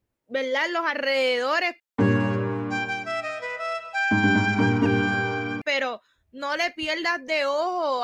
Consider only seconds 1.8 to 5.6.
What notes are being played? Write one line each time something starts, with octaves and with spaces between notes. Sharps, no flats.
G2 A#2 C#5
G5
G5
E5
D#5
B4
E5
G5
G#2
G2
G#2
G2 A#2
G2 A#2 G5 A#5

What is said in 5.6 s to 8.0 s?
pero no le pierdas de ojo